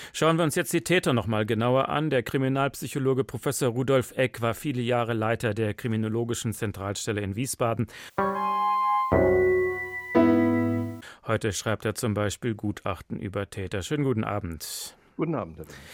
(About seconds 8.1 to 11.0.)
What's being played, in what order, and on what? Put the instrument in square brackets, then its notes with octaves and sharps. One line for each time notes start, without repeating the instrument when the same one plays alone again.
[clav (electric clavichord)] G3 [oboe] C#5
[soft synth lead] G#5 [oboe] C6
[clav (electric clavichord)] C2 F#2 [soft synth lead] F#4 [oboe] B5
[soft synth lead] G#2 [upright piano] B3 E4